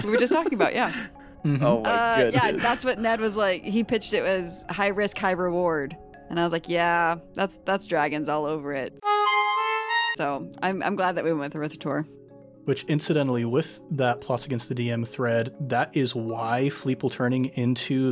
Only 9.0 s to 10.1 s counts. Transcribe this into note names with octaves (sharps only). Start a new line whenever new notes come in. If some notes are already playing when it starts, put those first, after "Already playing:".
G#4
C6
A4
A#5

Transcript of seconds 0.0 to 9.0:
We were just talking about, yeah. oh my Uh, goodness. yeah, that's what Ned was like. He pitched it as high risk, high reward. And I was like, yeah, that's that's dragons all over it.